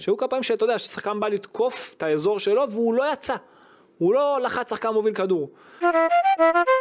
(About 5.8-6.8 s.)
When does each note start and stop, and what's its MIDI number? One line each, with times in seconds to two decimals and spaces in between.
5.81 5.90 65
5.93 6.07 64
6.10 6.20 77
6.23 6.33 79
6.38 6.52 64
6.53 6.62 65
6.66 6.74 72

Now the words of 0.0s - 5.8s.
שהיו כמה פעמים שאתה יודע, ששחקן בא לתקוף את האזור שלו והוא לא יצא. הוא לא לחץ שחקן מוביל כדור.